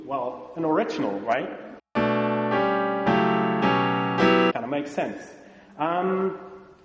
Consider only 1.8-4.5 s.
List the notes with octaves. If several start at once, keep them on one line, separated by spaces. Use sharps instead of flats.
B2 A3 D4
G3 C#4 G4
C#3 F#3 A3 E4 G4
B2 F#3 C#4 G4
F#3 B3 E4 G4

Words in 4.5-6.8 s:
Kind of makes sense. Um,